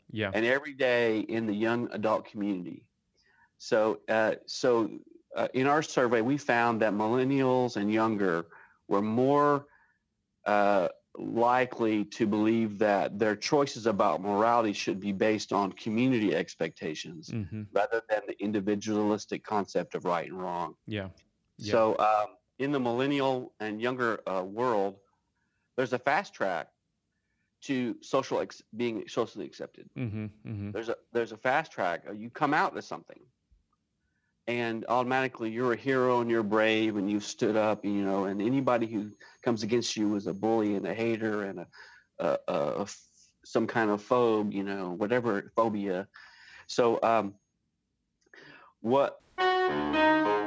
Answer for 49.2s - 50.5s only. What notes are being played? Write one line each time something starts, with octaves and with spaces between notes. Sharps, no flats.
F#4
D2
D#4
G#2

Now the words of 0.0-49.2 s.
yeah. And every day in the young adult community. So, uh, so uh, in our survey, we found that millennials and younger were more uh, likely to believe that their choices about morality should be based on community expectations mm-hmm. rather than the individualistic concept of right and wrong. Yeah. yeah. So, um, in the millennial and younger uh, world, there's a fast track to social ex- being socially accepted. Mm-hmm, mm-hmm. There's a there's a fast track. You come out as something, and automatically you're a hero and you're brave and you've stood up. You know, and anybody who comes against you is a bully and a hater and a, a, some kind of phobe. You know, whatever phobia. So, um, what